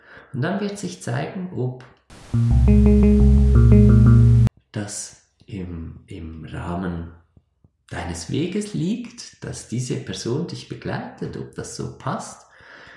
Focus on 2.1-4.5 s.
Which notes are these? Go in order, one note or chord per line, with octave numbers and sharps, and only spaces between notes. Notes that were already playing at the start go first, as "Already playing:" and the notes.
A#2
C2
G#3
G#3
G#3
C2
C2
A#2
G#3
A#2
A#2